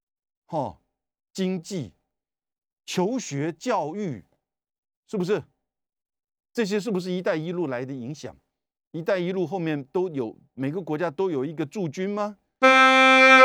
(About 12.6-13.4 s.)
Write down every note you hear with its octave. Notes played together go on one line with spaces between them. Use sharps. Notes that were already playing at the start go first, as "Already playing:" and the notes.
C4